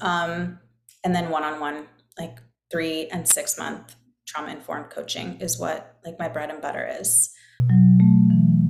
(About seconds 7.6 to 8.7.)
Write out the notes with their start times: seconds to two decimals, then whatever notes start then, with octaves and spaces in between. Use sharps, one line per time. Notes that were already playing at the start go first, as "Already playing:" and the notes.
Already playing: B2
7.70 F#3
8.00 A3
8.30 E3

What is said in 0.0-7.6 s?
Um, and then one on one, like three and six month trauma informed coaching is what like my bread and butter is.